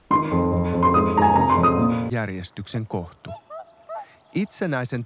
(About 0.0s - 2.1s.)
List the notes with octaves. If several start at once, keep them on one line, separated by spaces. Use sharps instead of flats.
D#3 C6
F2
F2
F2
C6
G#2 D#6
G#2 A#5
G#5
C3 A#5
C6
F2
D#6
A#2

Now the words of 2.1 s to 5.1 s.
järjestyksen kohtu. Itsenäisen